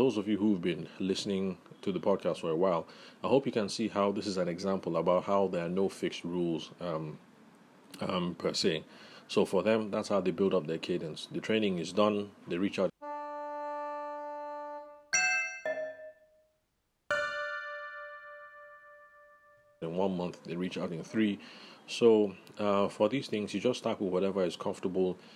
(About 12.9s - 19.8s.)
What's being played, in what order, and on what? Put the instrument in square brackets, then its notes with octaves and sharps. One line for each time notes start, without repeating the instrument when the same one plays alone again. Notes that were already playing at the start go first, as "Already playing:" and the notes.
[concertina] D4
[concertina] E5 F#5 [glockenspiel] G6 C7 E7
[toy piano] D#5
[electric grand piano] D5 F6 F#6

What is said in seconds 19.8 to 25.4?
in one month, they reach out in three. So uh, for these things, you just start with whatever is comfortable